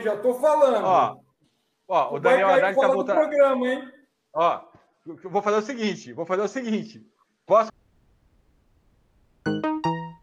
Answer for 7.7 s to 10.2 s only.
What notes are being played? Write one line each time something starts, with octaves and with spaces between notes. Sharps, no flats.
G#2 D#3 F#6
D#4
E3 A#5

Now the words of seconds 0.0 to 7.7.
Já tô falando. Ó, ó o Daniel Haddad tá voltando. programa, hein? Ó, eu vou fazer o seguinte, vou fazer o seguinte. Posso